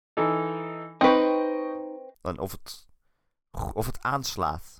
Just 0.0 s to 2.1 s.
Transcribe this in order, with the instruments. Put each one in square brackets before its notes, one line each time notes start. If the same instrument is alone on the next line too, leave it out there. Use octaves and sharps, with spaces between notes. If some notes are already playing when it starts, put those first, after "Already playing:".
[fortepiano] E3 D#4 A4
[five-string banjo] C4 B4 [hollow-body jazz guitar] D#4 [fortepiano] D#5 G5 C#6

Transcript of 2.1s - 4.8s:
Of het, of het aanslaat.